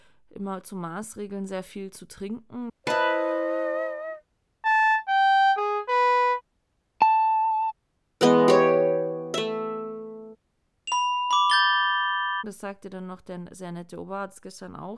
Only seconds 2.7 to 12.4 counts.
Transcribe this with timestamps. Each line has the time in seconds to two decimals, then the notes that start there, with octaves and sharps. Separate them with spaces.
2.87 E4 B4 C5 D#5 A5
4.65 A5
5.08 G5
5.57 G#4
5.89 B4
7.02 A5
8.21 E3 G#3 B3 D#5
8.48 G4 C#5
9.34 A3 E5
10.87 B5 F7
11.31 B5 D6
11.50 G6 A6 G7